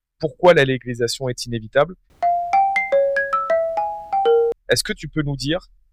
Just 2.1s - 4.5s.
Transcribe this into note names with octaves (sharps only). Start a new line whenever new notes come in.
F5
G5
C7
C#5
G#6
E6
E5
G#5
G5
A#4